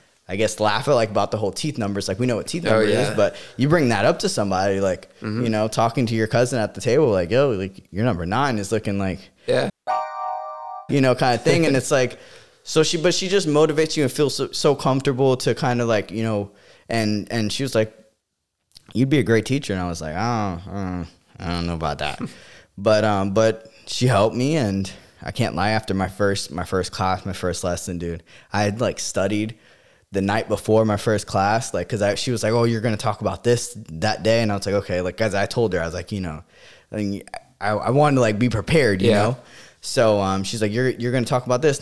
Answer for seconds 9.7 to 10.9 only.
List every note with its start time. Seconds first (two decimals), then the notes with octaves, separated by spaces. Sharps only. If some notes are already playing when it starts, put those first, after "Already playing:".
9.87 D#5 F#5 G5 A#5 C6 D6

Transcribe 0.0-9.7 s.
I guess laugh at like about the whole teeth numbers. Like we know what teeth Oh, number yeah. is, but you bring that up to somebody, like you know, talking to your cousin at the table, like yo, like your number nine is looking like, Yeah.